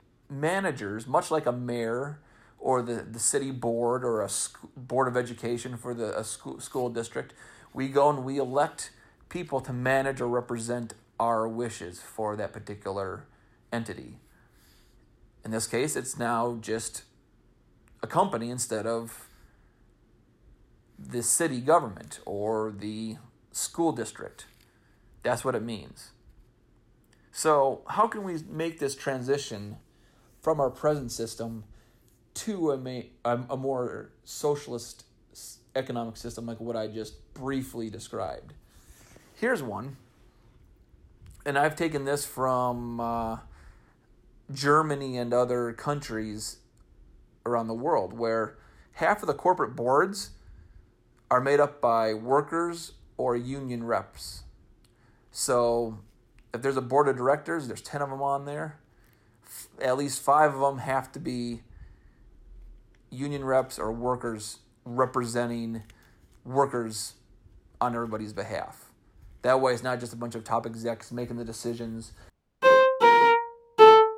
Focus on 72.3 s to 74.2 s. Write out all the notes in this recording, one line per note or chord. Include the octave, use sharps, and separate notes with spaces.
C5
A#4
A4